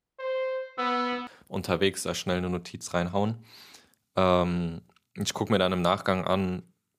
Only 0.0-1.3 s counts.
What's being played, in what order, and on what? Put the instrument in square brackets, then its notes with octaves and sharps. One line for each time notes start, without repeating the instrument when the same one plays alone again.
[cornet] C5
[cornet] B3 [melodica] E6